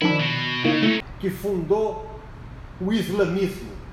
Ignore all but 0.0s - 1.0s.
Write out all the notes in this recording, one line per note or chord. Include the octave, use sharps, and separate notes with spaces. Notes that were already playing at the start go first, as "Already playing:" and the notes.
D#3 F3 D4 E4
B2
C#3 A#3 D#4 E4
A3 C#4 D#4 E4